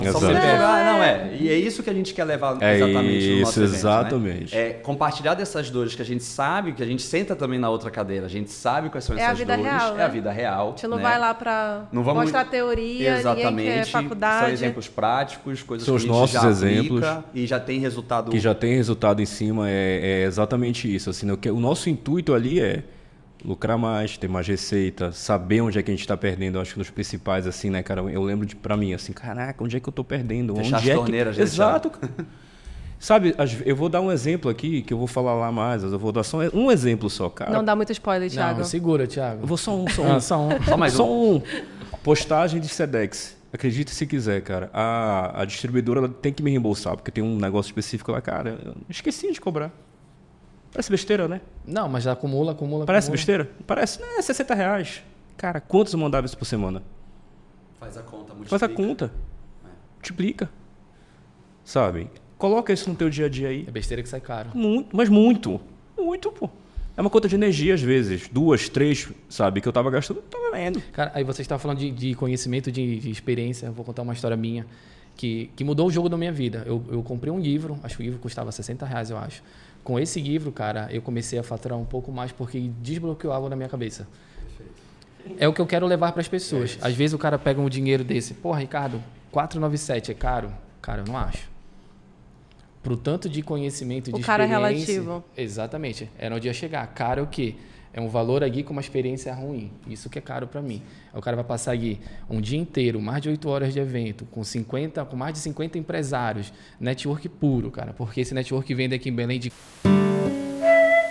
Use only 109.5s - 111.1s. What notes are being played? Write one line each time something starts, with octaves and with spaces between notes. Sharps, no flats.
D3 G3 A3
C#4
E5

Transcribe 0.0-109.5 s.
Exato. Só muda de É. lugar, não é. E é isso que a gente quer levar É exatamente no nosso isso, evento, né? exatamente. É compartilhar dessas dores que a gente sabe, que a gente senta também na outra cadeira, a gente sabe quais são É a essas vida dores, real, é né? a vida real. A gente não né? vai lá pra Não vamos- mostrar teoria, Exatamente. faculdade. São exemplos práticos, coisas São que a gente nossos já exemplos. aplica e já tem resultado. que já tem resultado em cima é, é exatamente isso. Assim, né? o, que, o nosso intuito ali é lucrar mais, ter mais receita, saber onde é que a gente está perdendo. Eu acho que nos principais, assim, né, cara? Eu lembro de, pra mim, assim, caraca, onde é que eu tô perdendo? Fechar onde as é torneiras, que... né, Exato. Sabe, eu vou dar um exemplo aqui, que eu vou falar lá mais, eu vou dar só um exemplo só, cara. Não dá muito spoiler, Thiago. Não, segura, Thiago. Eu vou só um, só um. Ah, só um. Só mais Só um. um. Postagem de Sedex. Acredite se quiser, cara. A, a distribuidora ela tem que me reembolsar, porque tem um negócio específico lá, cara. Eu esqueci de cobrar. Parece besteira, né? Não, mas já acumula, acumula, Parece acumula. besteira? Parece, né? 60 reais. Cara, quantos mandáveis por semana? Faz a conta, Faz a multiplica. conta. Multiplica. Sabe? Coloca isso no teu dia a dia aí. É besteira que sai caro. Muito, mas muito. Muito, pô. É uma conta de energia às vezes. Duas, três, sabe? Que eu tava gastando, tava vendo. Cara, aí você estava falando de, de conhecimento, de, de experiência. Eu vou contar uma história minha que, que mudou o jogo da minha vida. Eu, eu comprei um livro, acho que o livro custava 60 reais, eu acho. Com esse livro, cara, eu comecei a faturar um pouco mais porque desbloqueou algo na minha cabeça. É o que eu quero levar para as pessoas. Às vezes o cara pega um dinheiro desse, pô, Ricardo, 497 é caro? Cara, eu não acho. Pro tanto de conhecimento e O de cara é experiência. relativo. Exatamente. Era onde ia chegar. Caro é o quê? É um valor aqui com uma experiência ruim. Isso que é caro para mim. Aí O cara vai passar aqui um dia inteiro, mais de 8 horas de evento, com 50, com mais de 50 empresários, network puro, cara. Porque esse network vem daqui em Belém de